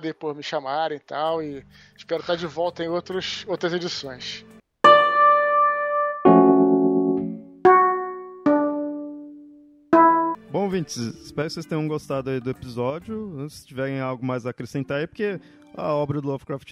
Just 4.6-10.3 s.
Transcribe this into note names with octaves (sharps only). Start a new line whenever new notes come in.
D5
F3 A3 C#4 F#4
F#4
D4
E4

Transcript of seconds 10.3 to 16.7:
Bom, ouvintes, espero que vocês tenham gostado do episódio. Se tiverem algo mais a acrescentar aí, porque a obra do Lovecraft